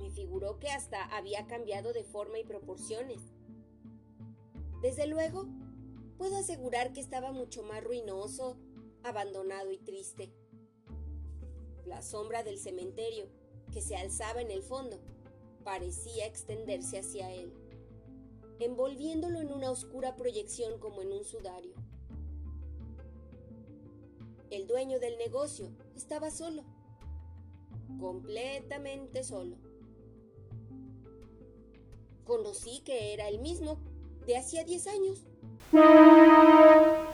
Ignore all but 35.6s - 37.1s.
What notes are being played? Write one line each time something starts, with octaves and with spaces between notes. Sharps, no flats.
D#4 E4 D#5